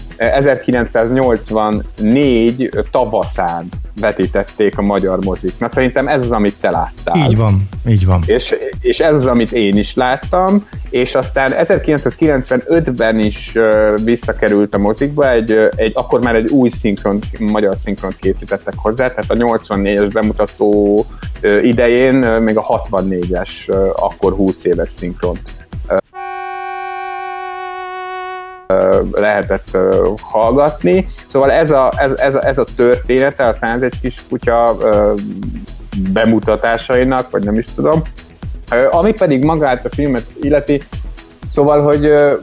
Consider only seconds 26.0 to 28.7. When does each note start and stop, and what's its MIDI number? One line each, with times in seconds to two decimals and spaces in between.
26.15 28.67 66
26.15 27.82 79